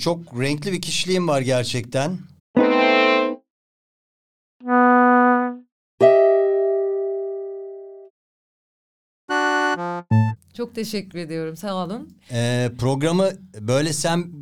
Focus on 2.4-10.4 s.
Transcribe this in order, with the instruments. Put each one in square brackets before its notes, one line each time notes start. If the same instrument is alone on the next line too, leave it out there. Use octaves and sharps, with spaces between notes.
[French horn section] A3 C4 [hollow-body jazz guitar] B3 D#4 B4
[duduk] B3
[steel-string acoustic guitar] G4 D#5 E5
[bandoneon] D4 F#4 F#6
F3
[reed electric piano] A2 [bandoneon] A5